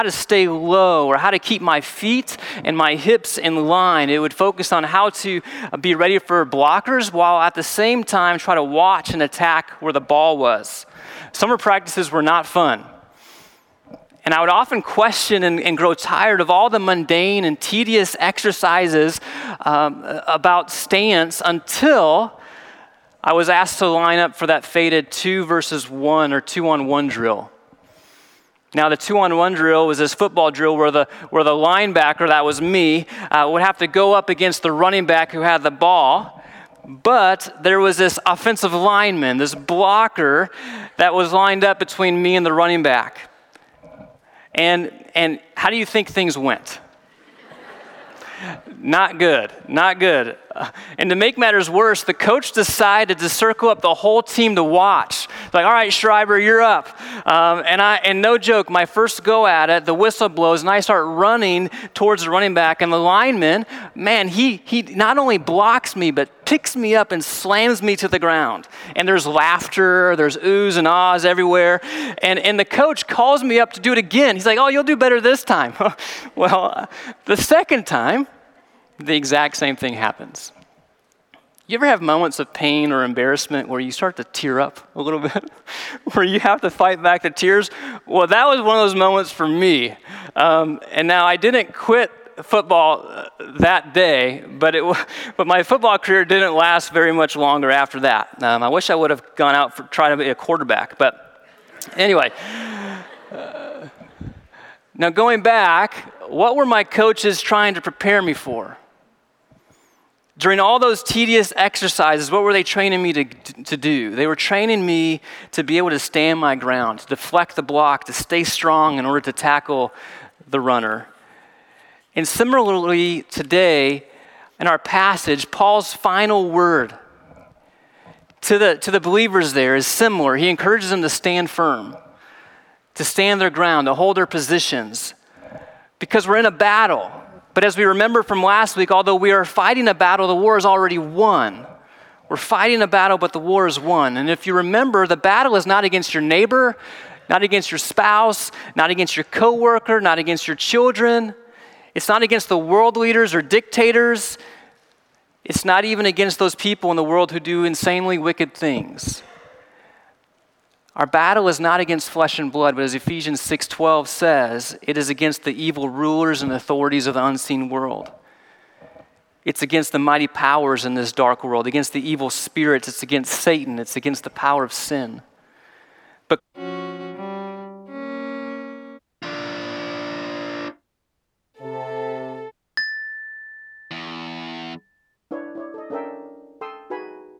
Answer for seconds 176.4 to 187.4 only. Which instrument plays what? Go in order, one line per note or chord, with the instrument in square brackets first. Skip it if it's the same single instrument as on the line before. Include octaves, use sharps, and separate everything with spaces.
[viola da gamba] F3 C#4 F#4
G3
A#3 C#4
[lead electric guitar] D4 F4
[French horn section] C3 [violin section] A4
[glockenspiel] A6
[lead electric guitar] E2
[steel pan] D4 E4 B4 C#5
E4 C#5 D5
A4 D#5
C#4 D4 A4 A#4 E5 G5
A4 G5 C6 D#6 E6
D#4 F#4 G#4 B4 G#5 B5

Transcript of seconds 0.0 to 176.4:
to stay low or how to keep my feet and my hips in line. It would focus on how to be ready for blockers while at the same time try to watch and attack where the ball was. Summer practices were not fun. And I would often question and, and, grow tired of all the mundane and tedious exercises um, about stance until I was asked to line up for that faded two versus one or two on one drill. Now, the two on one drill was this football drill where the, where the linebacker, that was me, uh, would have to go up against the running back who had the ball. But there was this offensive lineman, this blocker that was lined up between me and the running back. And, and how do you think things went? not good, not good. And to make matters worse, the coach decided to circle up the whole team to watch. Like, all right, Schreiber, you're up. Um, and I, and no joke, my first go at it, the whistle blows, and I start running towards the running back, and the lineman, man, he he not only blocks me, but picks me up and slams me to the ground. And there's laughter, there's oohs and ahs everywhere. And, and the coach calls me up to do it again. He's like, oh, you'll do better this time. well, the second time, the exact same thing happens. You ever have moments of pain or embarrassment where you start to tear up a little bit? where you have to fight back the tears? Well, that was one of those moments for me. Um, and now I didn't quit football uh, that day, but, it, but my football career didn't last very much longer after that. Um, I wish I would have gone out for trying to be a quarterback, but anyway. Uh, now, going back, what were my coaches trying to prepare me for? During all those tedious exercises, what were they training me to, to do? They were training me to be able to stand my ground, to deflect the block, to stay strong in order to tackle the runner. And similarly, today, in our passage, Paul's final word to the, to the believers there is similar. He encourages them to stand firm, to stand their ground, to hold their positions, because we're in a battle. But as we remember from last week, although we are fighting a battle, the war is already won. We're fighting a battle, but the war is won. And if you remember, the battle is not against your neighbor, not against your spouse, not against your coworker, not against your children. It's not against the world leaders or dictators. It's not even against those people in the world who do insanely wicked things. Our battle is not against flesh and blood, but as Ephesians 6:12 says, it is against the evil rulers and authorities of the unseen world. It's against the mighty powers in this dark world, against the evil spirits, it's against Satan, it's against the power of sin. But